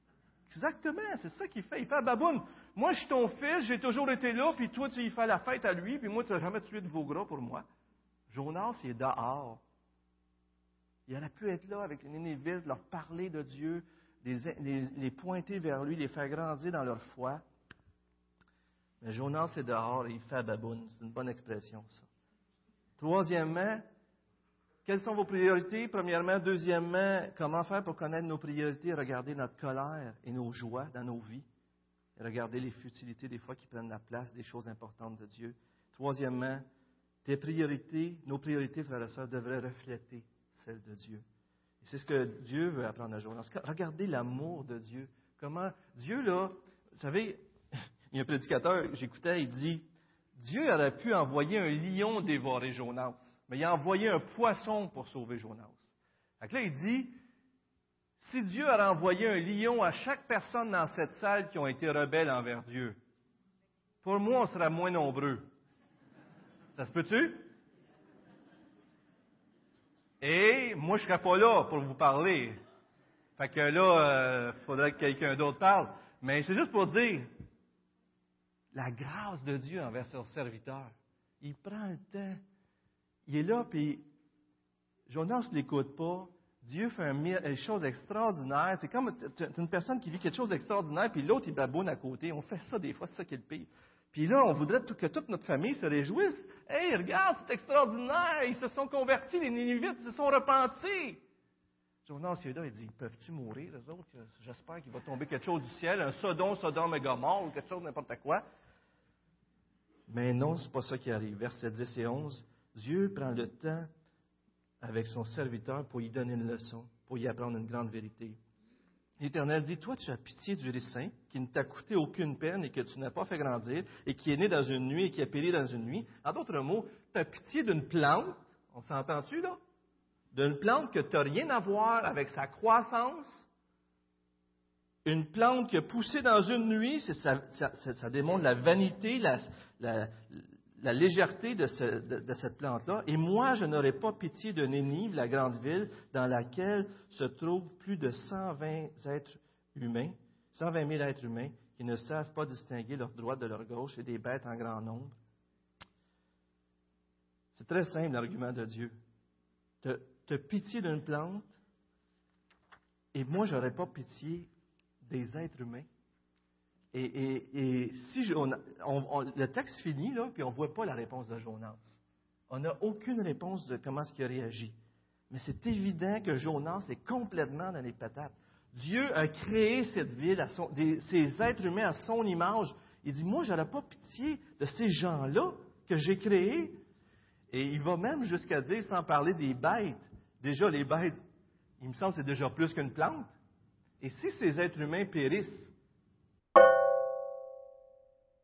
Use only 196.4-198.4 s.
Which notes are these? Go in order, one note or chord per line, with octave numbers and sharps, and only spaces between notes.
C5 C#5 E5 G5 C#6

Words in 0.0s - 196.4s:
Exactement, c'est ça qu'il fait. Il fait à baboune. Moi, je suis ton fils, j'ai toujours été là, puis toi, tu y fais la fête à lui, puis moi, tu n'as jamais tué de vos gras pour moi. Jonas, il est dehors. Il aurait pu être là avec les Nénévites, leur parler de Dieu, les, pointer vers lui, les faire grandir dans leur foi. Mais Jonas est dehors et il fait baboune. C'est une bonne expression, ça. Troisièmement, quelles sont vos priorités? Premièrement. Deuxièmement, comment faire pour connaître nos priorités? Regarder notre colère et nos joies dans nos vies. Et regarder les futilités des fois qui prennent la place des choses importantes de Dieu. Troisièmement, tes priorités, nos priorités, frères et sœurs, devraient refléter de Dieu. Et c'est ce que Dieu veut apprendre à Jonas. Regardez l'amour de Dieu. Comment Dieu, là, vous savez, il y a un prédicateur, j'écoutais, il dit Dieu aurait pu envoyer un lion dévorer Jonas, mais il a envoyé un poisson pour sauver Jonas. Donc là, il dit si Dieu avait envoyé un lion à chaque personne dans cette salle qui ont été rebelles envers Dieu, pour moi, on serait moins nombreux. Ça se peut-tu? Et moi, je ne serais pas là pour vous parler. Fait que là, il euh, faudrait que quelqu'un d'autre parle. Mais c'est juste pour dire la grâce de Dieu envers son serviteur. Il prend le temps. Il est là, puis Jonas ne l'écoute pas. Dieu fait une chose extraordinaire. C'est comme une personne qui vit quelque chose d'extraordinaire, puis l'autre, il baboune à côté. On fait ça des fois, c'est ça qui est le pire. Puis là, on voudrait que toute notre famille se réjouisse. Hey, regarde, c'est extraordinaire, ils se sont convertis, les Ninivites se sont repentis. Jonas là, il dit, peuvent-tu mourir, les autres? J'espère qu'il va tomber quelque chose du ciel, un Sodom, Sodome et Gomorre, ou quelque chose, n'importe quoi. Mais non, c'est pas ça qui arrive. Versets 10 et 11. Dieu prend le temps avec son serviteur pour y donner une leçon, pour y apprendre une grande vérité. L'Éternel dit, toi tu as pitié du ricin, qui ne t'a coûté aucune peine et que tu n'as pas fait grandir, et qui est né dans une nuit et qui a péri dans une nuit. En d'autres mots, tu as pitié d'une plante, on s'entend-tu là? D'une plante que tu n'as rien à voir avec sa croissance, une plante qui a poussé dans une nuit, ça, démontre la vanité, la, la légèreté de, cette plante-là. Et moi, je n'aurais pas pitié de Nénive, la grande ville, dans laquelle se trouvent plus de 120 êtres humains, 120 000 êtres humains, qui ne savent pas distinguer leur droite de leur gauche et des bêtes en grand nombre. C'est très simple l'argument de Dieu. Tu as pitié d'une plante, et moi, je n'aurais pas pitié des êtres humains. Et, si le texte finit, là, puis on ne voit pas la réponse de Jonas. On n'a aucune réponse de comment est-ce qu'il a réagi. Mais c'est évident que Jonas est complètement dans les patates. Dieu a créé cette ville, à ces êtres humains à son image. Il dit, moi, je n'aurais pas pitié de ces gens-là que j'ai créés. Et il va même jusqu'à dire, sans parler des bêtes, déjà les bêtes, il me semble que c'est déjà plus qu'une plante. Et si ces êtres humains périssent,